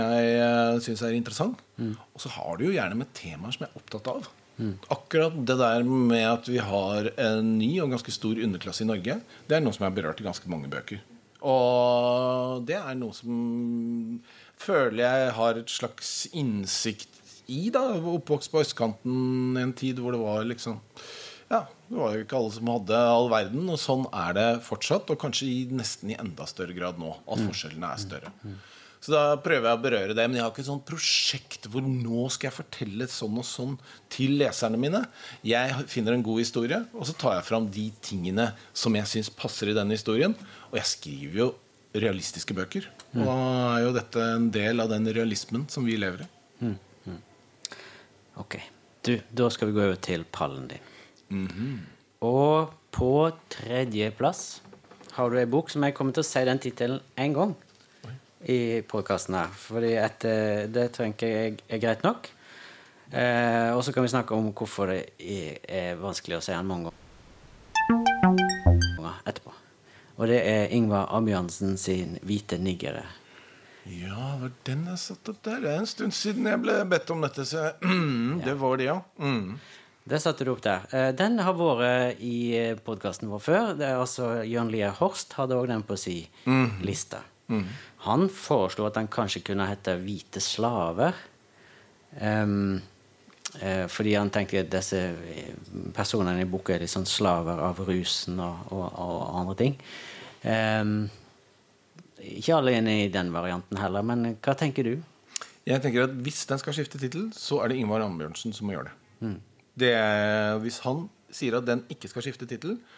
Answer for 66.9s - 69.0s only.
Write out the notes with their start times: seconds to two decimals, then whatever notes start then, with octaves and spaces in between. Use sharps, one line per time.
67.75 A5
67.89 A#3
68.06 G5
68.23 F#3
68.38 G5
68.49 A#6
68.66 F2
68.82 G6